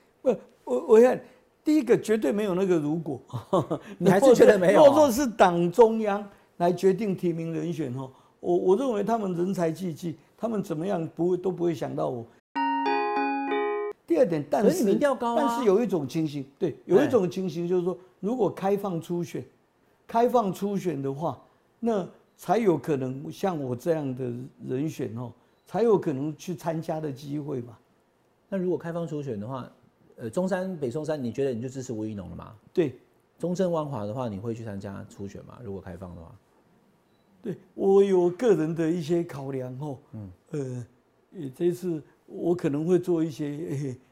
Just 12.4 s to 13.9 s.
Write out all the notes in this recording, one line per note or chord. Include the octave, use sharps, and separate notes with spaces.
C#4 A#5
F4 G#4 G#5
C#4 G#5
F4 G#4